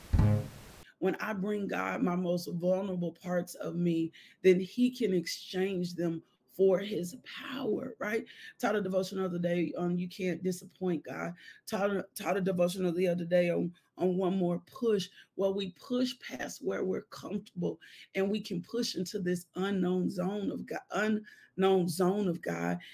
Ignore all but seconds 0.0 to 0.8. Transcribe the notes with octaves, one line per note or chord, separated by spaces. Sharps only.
F#2
G#2 C#3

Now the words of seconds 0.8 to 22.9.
When I bring God my most vulnerable parts of me, then He can exchange them for his power, right? Taught a devotion the other day on you can't disappoint God. Taught, taught a devotional the other day on, on one more push. Well, we push past where we're comfortable and we can push into this unknown zone of God, unknown zone of God.